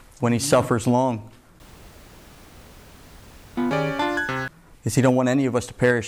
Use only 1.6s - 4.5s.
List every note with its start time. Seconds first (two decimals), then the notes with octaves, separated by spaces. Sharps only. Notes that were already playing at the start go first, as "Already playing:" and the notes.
3.57 B3 F4
3.71 D#3 C#4 G4 G#4 D5
3.99 D4 F4 A5
4.17 F#6 G#6
4.29 C3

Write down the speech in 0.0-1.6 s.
when He suffers long.